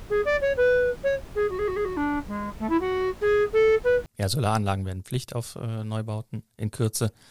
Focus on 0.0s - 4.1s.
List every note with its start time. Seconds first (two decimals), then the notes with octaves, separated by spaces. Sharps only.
0.10 G#4
0.25 D5
0.41 C#5
0.57 B4
1.03 C#5
1.35 G#4
1.50 F#4
1.59 G#4
1.67 F#4
1.76 G#4
1.85 F#4
1.97 D4
2.28 G#3
2.59 A3
2.69 E4
2.80 F#4
3.21 G#4
3.53 A4
3.84 B4